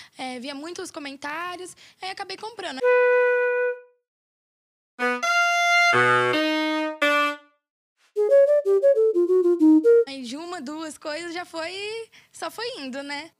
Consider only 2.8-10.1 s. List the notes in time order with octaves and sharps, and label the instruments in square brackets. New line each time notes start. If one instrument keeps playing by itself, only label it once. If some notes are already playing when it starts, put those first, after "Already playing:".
[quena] B4
[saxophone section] B3
F5
B2
D#4
D4
[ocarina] G#4
C#5
D5
G4
C#5
A4
F4
F#4
F4
D#4
A#4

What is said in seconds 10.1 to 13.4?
Aí de uma, duas coisas já foi, só foi indo, né?